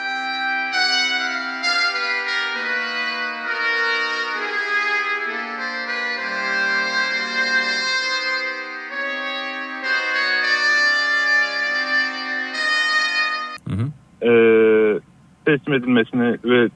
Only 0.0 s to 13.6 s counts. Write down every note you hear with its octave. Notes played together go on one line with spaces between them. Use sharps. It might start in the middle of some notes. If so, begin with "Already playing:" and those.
Already playing: C4 E4 G4 G5
C4 E4 G4 F#5
F5
B3 D4 G4 F5
B4
A#4
A#3 D#4 F#4 B4
B3 D#4 F#4 A#4
B3 E4 G4 G#4
A#3 D4 G4 A4
C5
B4
G3 A#3 C#4 E4 G4 C5
G3 A#3 D4 F#4
B3 D#4 G4
C4 D#4 G4 C#5
B3 D#4 F#4 C5
C#5
D5
G#3 C#4 F4
C4 D#4 F#4
B3 D4 F4 D#5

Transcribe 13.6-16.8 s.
Hı hı. Ee, teslim edilmesini ve